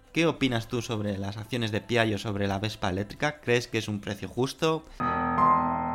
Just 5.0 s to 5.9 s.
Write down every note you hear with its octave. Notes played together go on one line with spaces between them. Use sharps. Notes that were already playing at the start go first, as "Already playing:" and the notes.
Already playing: E1 D#6
E1 C6